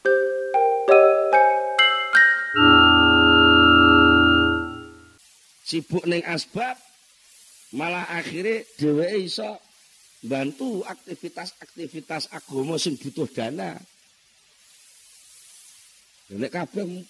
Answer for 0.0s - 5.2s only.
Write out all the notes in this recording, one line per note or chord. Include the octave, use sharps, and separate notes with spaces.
G4 C5 G6
A#4 G5
G4 C#5 D#5 F#5 E6 D#7
C5 G#5 G6 C#7
E6 G6 C7 F#7
F6 G6 A#6
E2 A2 D4 G#4 E6 F6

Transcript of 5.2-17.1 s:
sibuk ning asbab malah akhirnya dheweke iso bantu aktivitas-aktivitas agama sing butuh dana. Nek kabeh